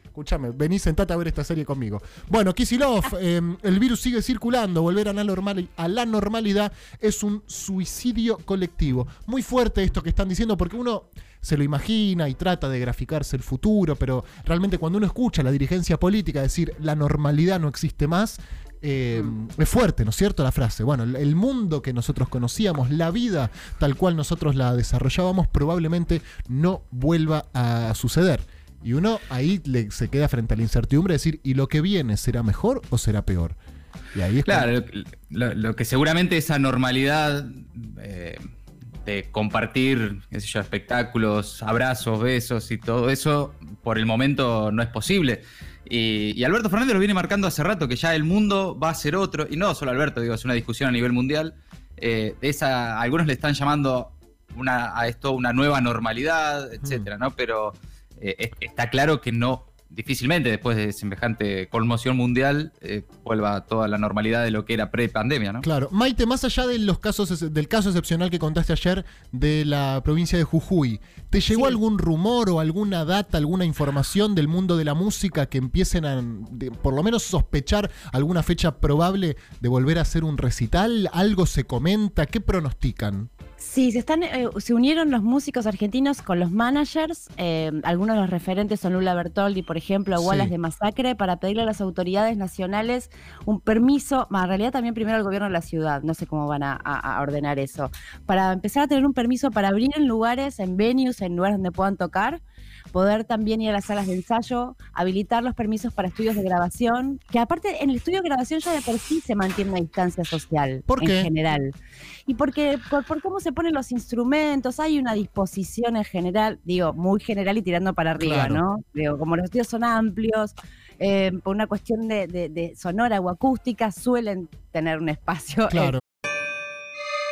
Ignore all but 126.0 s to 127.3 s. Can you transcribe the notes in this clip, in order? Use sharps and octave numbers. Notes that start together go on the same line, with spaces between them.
D5 G6 D#7
D5 D#6 C7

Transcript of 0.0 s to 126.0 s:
Escúchame, vení, sentate a ver esta serie conmigo. Bueno, Kisilov, eh, el virus sigue circulando, volver a la, normal- a la normalidad es un suicidio colectivo. Muy fuerte esto que están diciendo porque uno se lo imagina y trata de graficarse el futuro, pero realmente cuando uno escucha a la dirigencia política decir la normalidad no existe más, eh, es fuerte, ¿no es cierto? La frase. Bueno, el mundo que nosotros conocíamos, la vida tal cual nosotros la desarrollábamos, probablemente no vuelva a suceder. Y uno ahí le- se queda frente a la incertidumbre de decir, ¿y lo que viene será mejor o será peor? Y ahí es Claro, lo, lo- lo que seguramente esa normalidad eh, de compartir, qué sé yo, espectáculos, abrazos, besos y todo eso, por el momento no es posible. Y, y Alberto Fernández lo viene marcando hace rato, que ya el mundo va a ser otro, y no solo Alberto, digo, es una discusión a nivel mundial. Eh, esa, algunos le están llamando una, a esto una nueva normalidad, etcétera, ¿no? Pero eh, es- está claro que no, difícilmente después de semejante conmoción mundial, eh, vuelva toda la normalidad de lo que era pre-pandemia, ¿no? Claro, Maite, más allá de los casos, del caso excepcional que contaste ayer de la provincia de Jujuy, ¿te llegó Sí. algún rumor o alguna data, alguna información del mundo de la música que empiecen a, de- por lo menos, sospechar alguna fecha probable de volver a hacer un recital? ¿Algo se comenta? ¿Qué pronostican? Sí, se, están, eh, se unieron los músicos argentinos con los managers. eh, algunos de los referentes son Lula Bertoldi, por ejemplo, o Sí. Wallace de Masacre, para pedirle a las autoridades nacionales un permiso, más en realidad también primero al gobierno de la ciudad, no sé cómo van a, a- a ordenar eso, para empezar a tener un permiso para abrir en lugares, en venues, en lugares donde puedan tocar, poder también ir a las salas de ensayo, habilitar los permisos para estudios de grabación, que aparte en el estudio de grabación ya de por sí se mantiene una distancia social ¿Por en qué? general. Y porque por, por cómo se ponen los instrumentos, hay una disposición en general, digo, muy general y tirando para arriba, Claro. ¿no? Digo, como los estudios son amplios, eh, por una cuestión de, de- de sonora o acústica, suelen tener un espacio Claro.